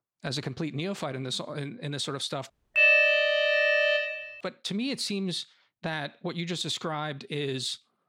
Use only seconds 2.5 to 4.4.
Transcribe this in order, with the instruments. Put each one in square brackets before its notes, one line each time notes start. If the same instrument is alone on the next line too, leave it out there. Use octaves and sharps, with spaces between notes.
[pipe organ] D5 D#5 [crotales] E7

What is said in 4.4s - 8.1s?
But to me, it seems that what you just described is